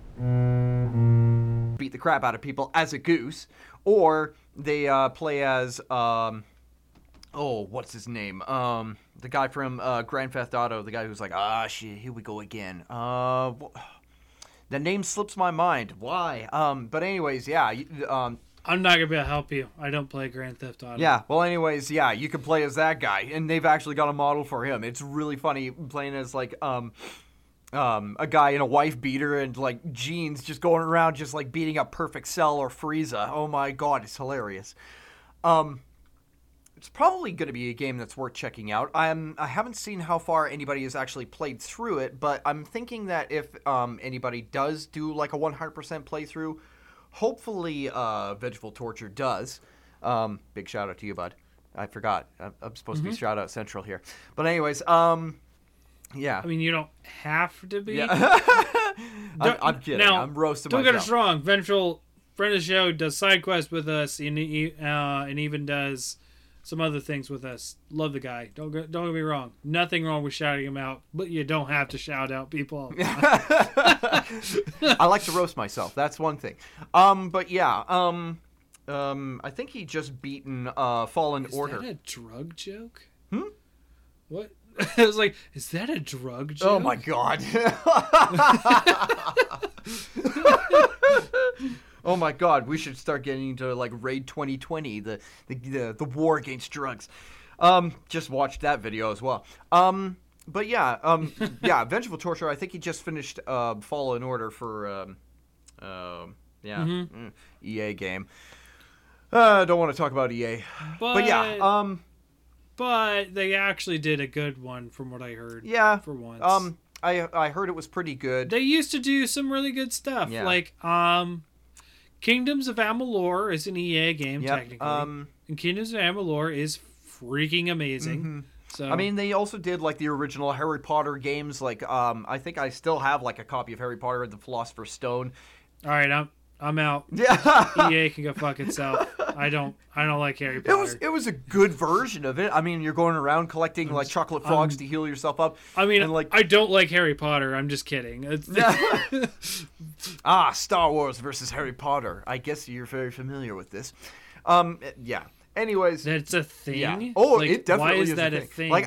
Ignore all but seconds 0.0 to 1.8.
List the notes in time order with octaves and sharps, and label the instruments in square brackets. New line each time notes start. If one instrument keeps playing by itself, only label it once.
[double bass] B2
A#2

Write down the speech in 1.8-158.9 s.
beat the crap out of people as a goose, or they uh, play as um, oh, what's his name? Um, the guy from uh, Grand Theft Auto, the guy who's like, ah, shit, here we go again. Uh, the name slips my mind. Why? Um, but anyways, yeah, um, I'm not gonna be able to help you. I don't play Grand Theft Auto. yeah. Well, anyways, yeah, you can play as that guy, and they've actually got a model for him. It's really funny playing as like um. Um, a guy in a wife beater and like jeans just going around just like beating up Perfect Cell or Frieza. Oh my god, it's hilarious. Um, it's probably going to be a game that's worth checking out. I'm I haven't seen how far anybody has actually played through it, but I'm thinking that if um, anybody does do like a 100% playthrough, hopefully uh, Vengeful Torture does. Um, big shout out to you, bud. I forgot. I'm, I'm supposed to be shout out central here, but anyways, um, yeah. I mean, you don't have to be. yeah. I'm, I'm kidding. Now, I'm roasting Don't get us wrong. Ventral, friend of the show, does side quests with us, and uh, and even does some other things with us. Love the guy. Don't get, don't get me wrong. Nothing wrong with shouting him out, but you don't have to shout out people. all the time. I like to roast myself. That's one thing. Um, but yeah. Um, um, I think he just beaten uh, Fallen Is Order. that a drug joke? Hmm. What? I was like, is that a drug joke? Oh my god. oh my god, we should start getting into like Raid 2020, the the the, the war against drugs. Um just watched that video as well. Um but yeah, um yeah, Vengeful Torture, I think he just finished uh Fallen Order for um um yeah, mm, EA game. Uh, don't want to talk about EA. But, But yeah, um but they actually did a good one, from what I heard. yeah, for once. Um I I heard it was pretty good. they used to do some really good stuff. Yeah. Like, um, Kingdoms of Amalur is an EA game Yep, technically, um and Kingdoms of Amalur is freaking amazing. So Mm-hmm. I mean, they also did like the original Harry Potter games. Like, um, I think I still have like a copy of Harry Potter and the Philosopher's Stone. all right, I'm I'm out. Yeah, EA can go fuck itself. I don't I don't like Harry it Potter. was it was a good version of it. I mean, you're going around collecting like chocolate frogs to heal yourself up. I mean, and, like I don't like Harry Potter. I'm just kidding. Ah, Star Wars versus Harry Potter. I guess you're very familiar with this. Um, yeah. Anyways, That's a thing. yeah. Oh, Like, it definitely why is, is that a a thing. thing? Like,